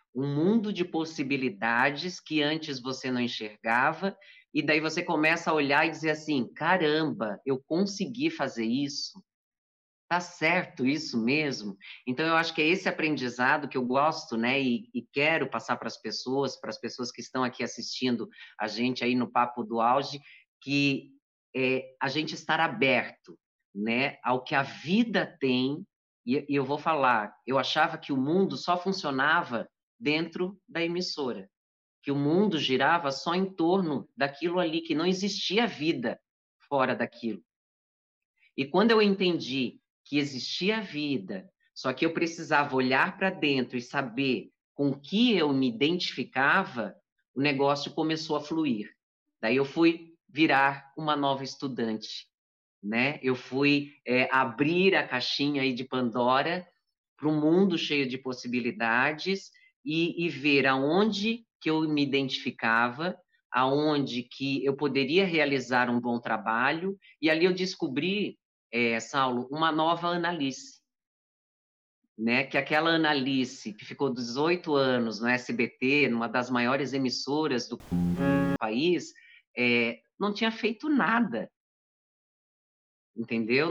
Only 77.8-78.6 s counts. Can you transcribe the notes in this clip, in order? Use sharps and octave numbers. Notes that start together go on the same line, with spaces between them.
F2
F2 C#3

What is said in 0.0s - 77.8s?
um mundo de possibilidades que antes você não enxergava, e daí você começa a olhar e dizer assim: caramba, eu consegui fazer isso. Tá certo isso mesmo? Então eu acho que é esse aprendizado que eu gosto, né, e, e quero passar para as pessoas, para as pessoas que estão aqui assistindo a gente aí no Papo do Auge, que é, a gente estar aberto, né, ao que a vida tem. E, e eu vou falar, eu achava que o mundo só funcionava dentro da emissora, que o mundo girava só em torno daquilo ali, que não existia vida fora daquilo. E quando eu entendi que existia vida, só que eu precisava olhar para dentro e saber com que eu me identificava, o negócio começou a fluir. Daí eu fui virar uma nova estudante, né? Eu fui é, abrir a caixinha aí de Pandora para um mundo cheio de possibilidades e, e ver aonde que eu me identificava, aonde que eu poderia realizar um bom trabalho, e ali eu descobri, é, Saulo, uma nova Analice, né, que aquela Analice, que ficou 18 anos no SBT, numa das maiores emissoras do